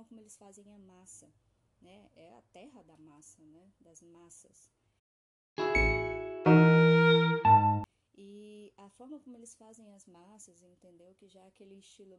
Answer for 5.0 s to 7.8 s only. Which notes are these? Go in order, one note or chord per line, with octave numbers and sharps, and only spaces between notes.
E4 F#4 G#4
A1 C#7
E3 D#4 F#4 A#4
G#2 A5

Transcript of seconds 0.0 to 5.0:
como eles fazem a massa, né? É a terra da massa, né? Das massas.